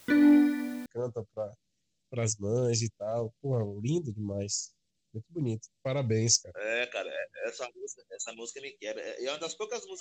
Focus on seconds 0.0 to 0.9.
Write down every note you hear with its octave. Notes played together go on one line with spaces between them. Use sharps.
B3 D4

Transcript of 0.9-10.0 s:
canta pra, as mães e tal. Porra, lindo demais. Muito bonito. Parabéns, cara. É, cara, é, essa música, essa música me quebra. É, é uma das poucas músicas